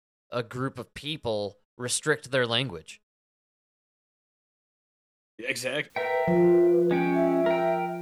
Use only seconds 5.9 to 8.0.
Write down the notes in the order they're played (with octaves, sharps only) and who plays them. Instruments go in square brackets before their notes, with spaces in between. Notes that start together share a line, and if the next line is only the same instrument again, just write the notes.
[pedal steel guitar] A#4 E5 G5 [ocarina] B4
[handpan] F3 [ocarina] B4
[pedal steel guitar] G#3 C#4 G5
[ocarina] E5
[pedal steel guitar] A#4 G5